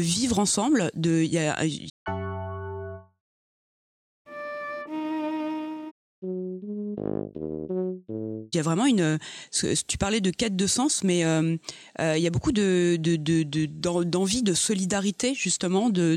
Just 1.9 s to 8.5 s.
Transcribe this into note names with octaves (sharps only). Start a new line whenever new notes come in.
F#2 G4 E5 A5 C#6 F#6
D5
D#4
F#3
G#3
G#1
D#2
F#3
A2